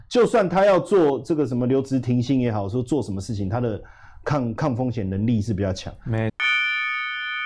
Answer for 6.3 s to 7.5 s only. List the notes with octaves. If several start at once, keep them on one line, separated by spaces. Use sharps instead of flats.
D#6 F#6 A6 C#7 D7 G7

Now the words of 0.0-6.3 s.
就算他要做这个什么留职停薪也好，说做什么事情，他的。抗抗风险能力是比较强，没。